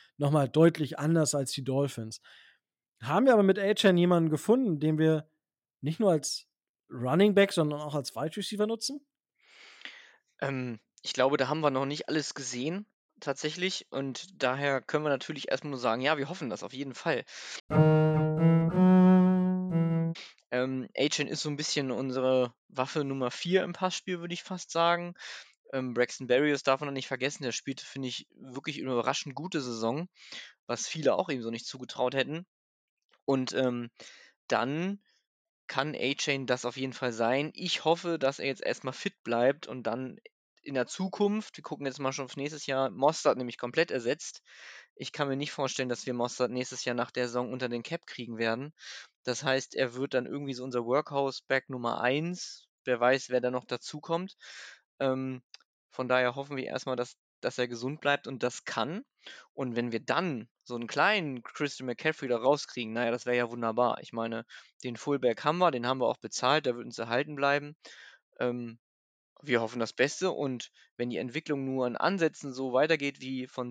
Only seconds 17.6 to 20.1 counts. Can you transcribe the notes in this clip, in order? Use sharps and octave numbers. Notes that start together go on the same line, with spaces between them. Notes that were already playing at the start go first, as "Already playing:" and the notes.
D#3
E3
F#3
E3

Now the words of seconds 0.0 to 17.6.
nochmal deutlich anders als die Dolphins. Haben wir aber mit A-Chan jemanden gefunden, den wir nicht nur als Running Back, sondern auch als Wide Receiver nutzen? Ähm, ich glaube, da haben wir noch nicht alles gesehen, tatsächlich. Und daher können wir natürlich erstmal nur sagen, ja, wir hoffen das auf jeden Fall.